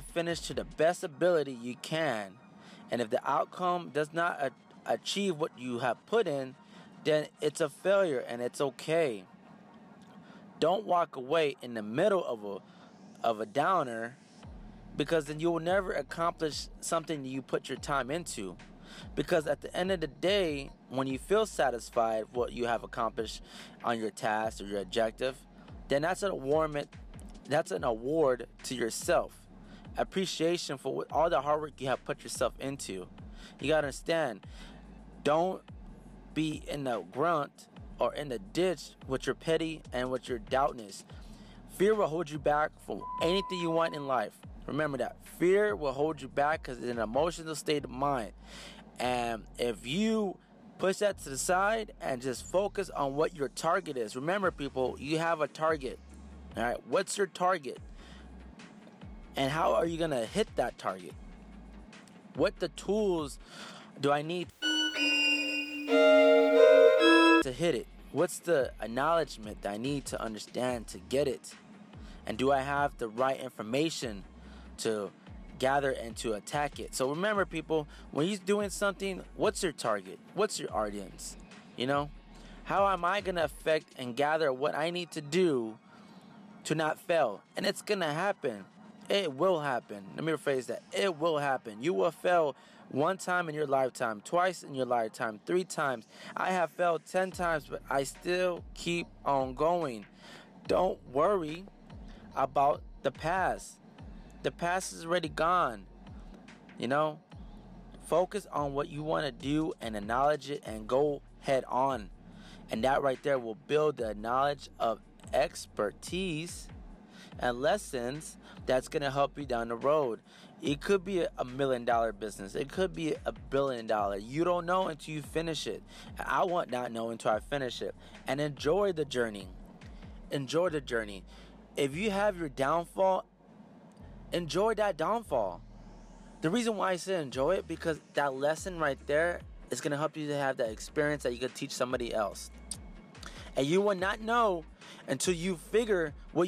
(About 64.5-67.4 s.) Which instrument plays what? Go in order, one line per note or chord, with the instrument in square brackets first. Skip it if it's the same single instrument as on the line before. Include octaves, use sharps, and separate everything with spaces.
[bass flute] D#4 [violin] F#6
[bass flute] D4 [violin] D#7 F7
[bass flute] C#4 [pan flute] A#4 [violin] D#5 F5
[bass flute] B4 [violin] C5 D#5
[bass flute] E4 [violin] E6 G#6